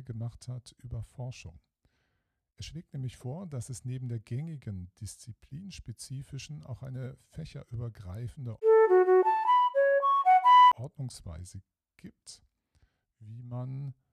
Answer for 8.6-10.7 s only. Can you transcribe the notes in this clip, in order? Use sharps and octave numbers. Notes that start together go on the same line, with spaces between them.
A4
F#4
F#4
A5
B5
C#5
C#6
F#5
B5